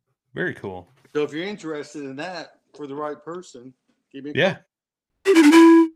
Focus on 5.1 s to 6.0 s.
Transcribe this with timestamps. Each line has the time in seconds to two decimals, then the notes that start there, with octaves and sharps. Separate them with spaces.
5.26 G4
5.35 E4
5.43 D4
5.52 E4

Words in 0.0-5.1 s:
Very cool. So if you're interested in that for the right person, give me a Yeah.